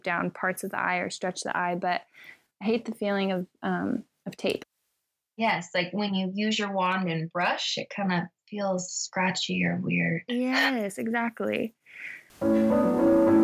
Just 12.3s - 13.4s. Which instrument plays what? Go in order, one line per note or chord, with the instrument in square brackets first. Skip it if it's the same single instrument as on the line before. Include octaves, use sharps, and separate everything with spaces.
[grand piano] A2 C#4
B3 D4
F#3
F#4
C#4 E4
A2 C#4 E4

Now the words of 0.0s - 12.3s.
down parts of the eye or stretch the eye, but I hate the feeling of um, of tape. Yes, like when you use your wand and brush, it kind of feels scratchy or weird. Yes, exactly.